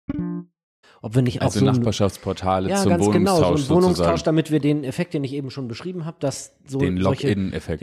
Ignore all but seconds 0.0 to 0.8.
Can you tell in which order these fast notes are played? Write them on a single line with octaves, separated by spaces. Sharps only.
C#4 D4 F3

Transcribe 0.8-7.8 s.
Ob wir nicht also auch so Nachbarschaftsportale ja, zum ganz Wohnungstausch genau, so ein Wohnungstausch, sozusagen. damit wir den Effekt, den ich eben schon beschrieben habe, dass so Den Lock-in-Effekt.